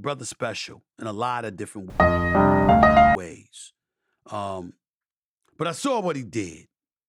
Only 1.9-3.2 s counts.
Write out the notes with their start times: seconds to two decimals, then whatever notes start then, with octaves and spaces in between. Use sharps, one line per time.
2.00 F2 D#5
2.35 C3 G3 D4
2.68 D2 F5
2.83 D#5
2.97 F5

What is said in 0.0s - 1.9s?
brother special in a lot of different